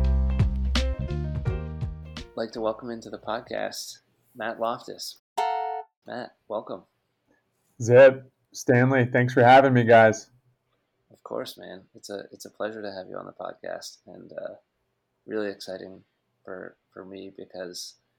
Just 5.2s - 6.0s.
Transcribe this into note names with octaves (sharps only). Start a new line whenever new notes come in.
A4 F5 F#5 A#5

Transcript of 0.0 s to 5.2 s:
like to welcome into the podcast Matt Loftus.